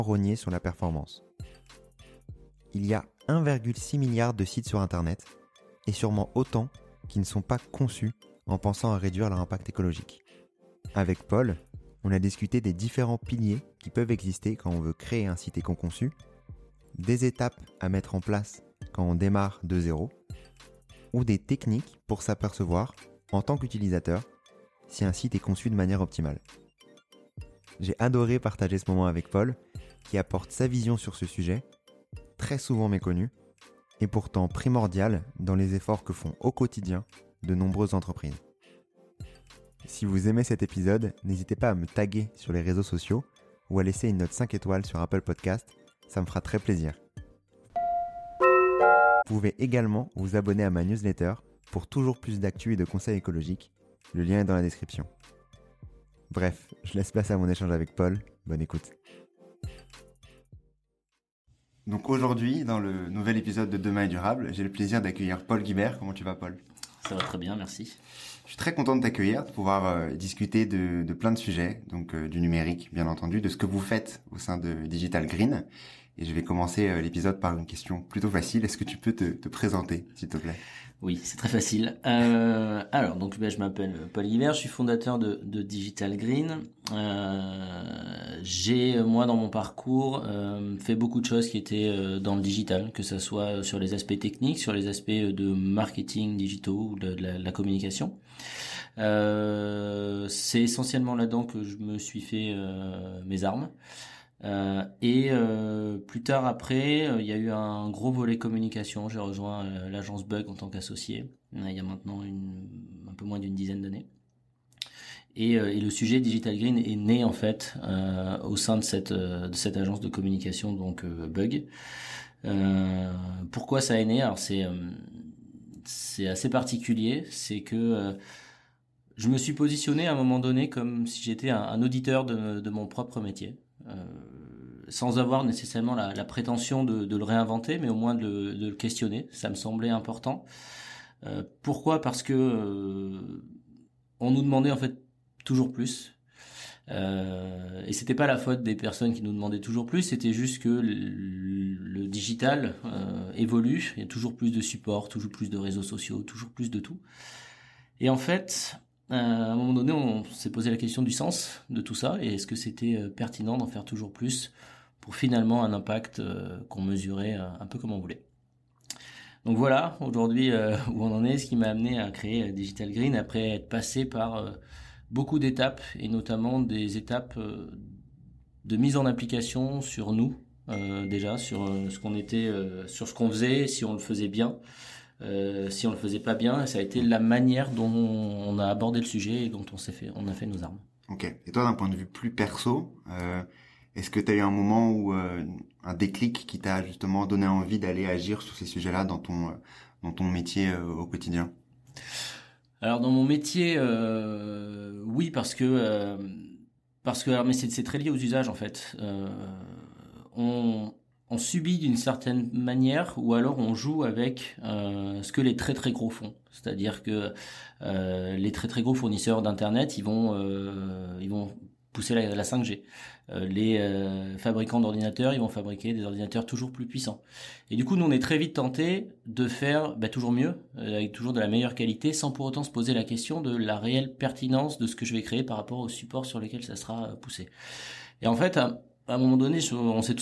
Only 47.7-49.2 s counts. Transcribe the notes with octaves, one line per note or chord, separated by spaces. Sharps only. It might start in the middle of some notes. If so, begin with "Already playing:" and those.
F5
F#4 C5 C6 E6 A#6 E7
A#4 D5 F#5 G#5 F6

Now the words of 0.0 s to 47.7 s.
rogner sur la performance. Il y a 1,6 milliard de sites sur Internet et sûrement autant qui ne sont pas conçus en pensant à réduire leur impact écologique. Avec Paul, on a discuté des différents piliers qui peuvent exister quand on veut créer un site éco-conçu, des étapes à mettre en place quand on démarre de zéro, ou des techniques pour s'apercevoir, en tant qu'utilisateur, si un site est conçu de manière optimale. J'ai adoré partager ce moment avec Paul, qui apporte sa vision sur ce sujet, très souvent méconnu, et pourtant primordial dans les efforts que font au quotidien de nombreuses entreprises. Si vous aimez cet épisode, n'hésitez pas à me taguer sur les réseaux sociaux ou à laisser une note 5 étoiles sur Apple Podcast, ça me fera très plaisir. Vous